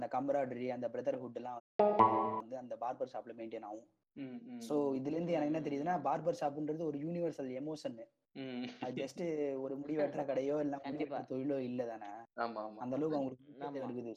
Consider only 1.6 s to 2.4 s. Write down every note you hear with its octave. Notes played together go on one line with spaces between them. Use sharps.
G#3
A2